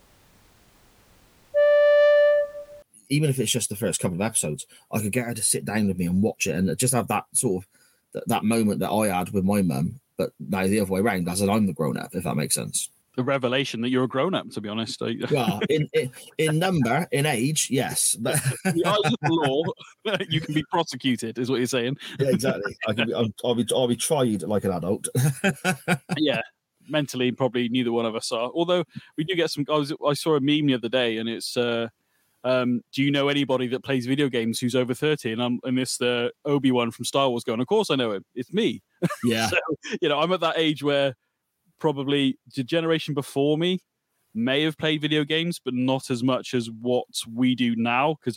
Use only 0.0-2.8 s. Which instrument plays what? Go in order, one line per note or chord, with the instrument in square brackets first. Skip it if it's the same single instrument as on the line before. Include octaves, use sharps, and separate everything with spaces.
[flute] D5